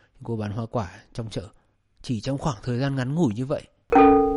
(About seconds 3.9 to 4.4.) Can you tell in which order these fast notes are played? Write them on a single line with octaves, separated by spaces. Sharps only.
A#4 C#4 A4